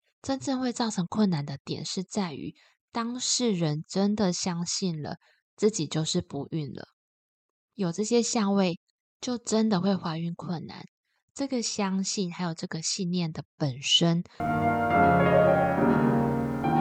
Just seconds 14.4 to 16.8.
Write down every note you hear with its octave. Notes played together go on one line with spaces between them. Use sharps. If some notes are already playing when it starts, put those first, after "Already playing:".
Already playing: G2 D#3 A#3 F5
F5
F2 C#3 G#3 F5
C#5
D#5
C#5
G5
D#2 C#3 G3 A#3
D#3 A#3 G5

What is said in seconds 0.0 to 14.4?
真正会造成困难的点是在于当事人真的相信了自己就是不孕了，有这些相位就真的会怀孕困难。这个相信还有这个信念的本身，